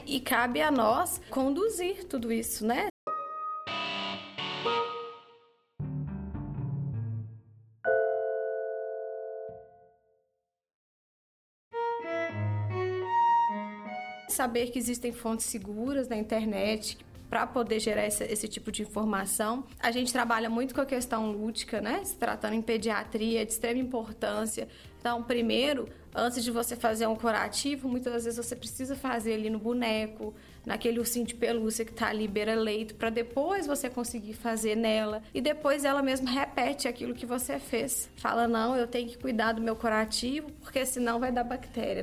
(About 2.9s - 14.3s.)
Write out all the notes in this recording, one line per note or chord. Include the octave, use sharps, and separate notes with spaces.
D#5
G2 E4
D3 F#3
A#2 A#3 A#4 D#6
D3 F#3 C4
D2 G3
G1 C#3 A3 D4
A#2 C#3 F3
A2 A#3
A4 C5 E5 F5 F#6
A#4
E4
G#2
F#4
A#5
G#3
F#5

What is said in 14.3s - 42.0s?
Saber que existem fontes seguras na internet para poder gerar esse, esse, tipo de informação. A gente trabalha muito com a questão lúdica, né? Se tratando em pediatria, de extrema importância. Então, primeiro, antes de você fazer um curativo, muitas das vezes você precisa fazer ali no boneco, naquele ursinho de pelúcia que está ali beira-leito, para depois você conseguir fazer nela. E depois ela mesma repete aquilo que você fez. Fala, não, eu tenho que cuidar do meu curativo, porque senão vai dar bactéria.